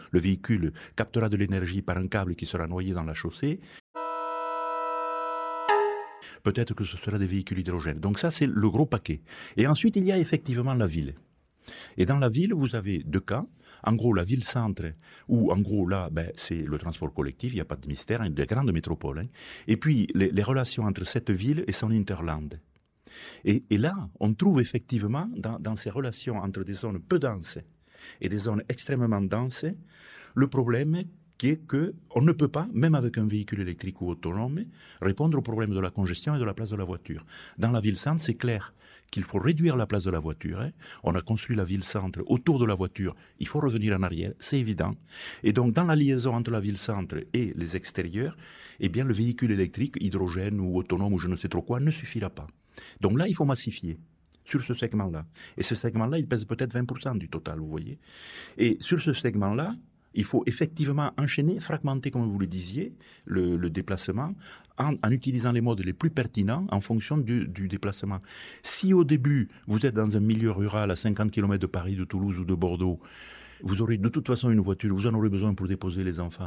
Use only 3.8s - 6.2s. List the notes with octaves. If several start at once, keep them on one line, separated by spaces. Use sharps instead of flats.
D#4 B4 E5
G#4 A5 A#5